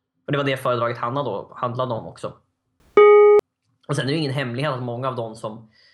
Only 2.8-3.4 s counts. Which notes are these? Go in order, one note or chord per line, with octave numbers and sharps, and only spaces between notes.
G#4